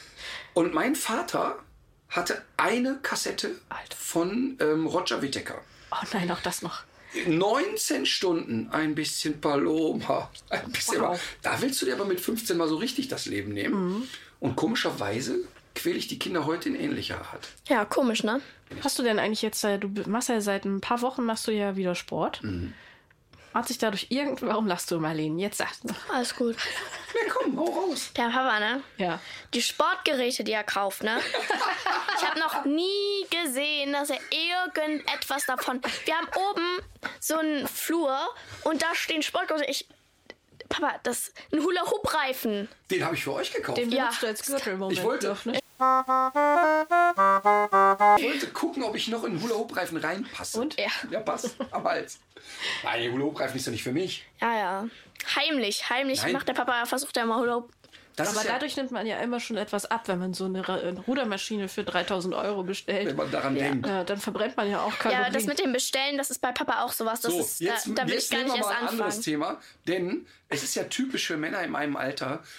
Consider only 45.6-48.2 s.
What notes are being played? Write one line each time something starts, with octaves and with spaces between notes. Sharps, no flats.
C4
C4
D4
F4
D#4
F4
G3 G4
G#3 G#4
G3 G4
G#3 G#4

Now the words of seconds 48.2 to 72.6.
ich wollte gucken, ob ich noch in Hula-Hoop-Reifen reinpasse. Und? Ja. Ja, passt. Am Hals. Nein, der Hula-Hoop-Reifen ist doch nicht für mich. Ja, ja. Heimlich, heimlich Nein. macht der Papa, versucht er mal Hula-Hoop. Das Aber ist ja, dadurch nimmt man ja immer schon etwas ab, wenn man so eine, eine Rudermaschine für 3000 Euro bestellt. wenn man daran denkt. Ja, dann verbrennt man ja auch Ja, Kalorien. aber das mit dem Bestellen, das ist bei Papa auch sowas. Das So, ist, jetzt, da, da will ich jetzt gar nehmen nicht wir erst mal ein anderes anfangen. Thema. Denn es ist ja typisch für Männer in meinem Alter,